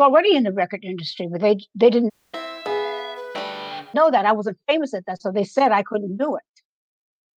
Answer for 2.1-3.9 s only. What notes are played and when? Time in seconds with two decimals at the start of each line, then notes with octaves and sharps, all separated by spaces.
2.34 C4 E4 E5
2.66 B3 G#4 F5
3.16 B4
3.35 D3 G3 A3 G5